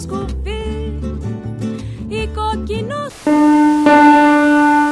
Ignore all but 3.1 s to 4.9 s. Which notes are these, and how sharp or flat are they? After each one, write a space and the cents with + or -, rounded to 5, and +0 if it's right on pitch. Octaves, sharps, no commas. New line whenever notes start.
D4 +30
D4 +5